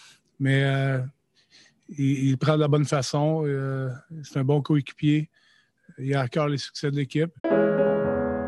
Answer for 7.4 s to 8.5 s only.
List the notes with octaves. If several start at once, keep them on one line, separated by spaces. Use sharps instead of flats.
E4
E3 G#3 C#4
E3
G#3 C#4
C#3
E2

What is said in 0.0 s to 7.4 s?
Mais il, prend de la bonne façon. Euh, c'est un bon coéquipier. Il a à cœur les succès de l'équipe.